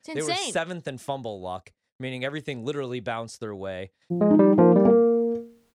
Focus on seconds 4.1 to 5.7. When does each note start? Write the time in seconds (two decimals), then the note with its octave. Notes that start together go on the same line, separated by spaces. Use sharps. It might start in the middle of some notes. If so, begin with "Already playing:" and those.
Already playing: F3
4.21 G#3
4.31 D#4
4.39 G3
4.58 F3 A#3
4.76 G3
4.85 A#3